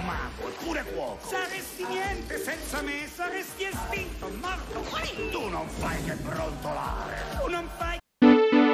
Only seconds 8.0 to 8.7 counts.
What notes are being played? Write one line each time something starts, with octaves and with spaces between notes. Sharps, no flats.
B3 D4 A4
B3 D4 A4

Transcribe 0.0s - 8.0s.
mago, eppure fuoco. Saresti niente senza me, saresti estinto, morto, finito. Tu non fai che brontolare. Tu non fai